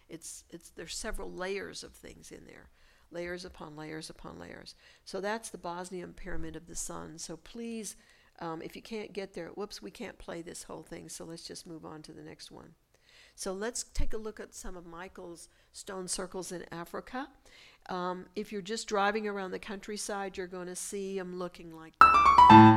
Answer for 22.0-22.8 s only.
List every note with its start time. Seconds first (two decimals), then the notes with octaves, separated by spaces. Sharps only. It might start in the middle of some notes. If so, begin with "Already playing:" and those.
22.01 E6
22.14 D6
22.26 C#6
22.38 B5
22.50 A2 A5